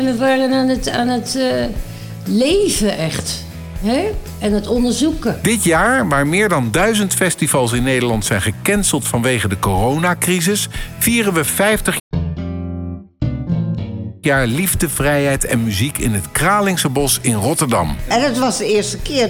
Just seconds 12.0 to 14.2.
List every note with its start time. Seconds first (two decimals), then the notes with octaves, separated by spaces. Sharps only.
12.13 E2 D3
12.36 F2 G3
13.21 C#2 B2 D4
13.47 A2 E3 F3
13.77 F#2 A2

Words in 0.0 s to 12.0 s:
we waren aan het, aan het eh, leven echt. Hè? En het onderzoeken. Dit jaar, waar meer dan duizend festivals in Nederland zijn gecanceld vanwege de coronacrisis, vieren we 50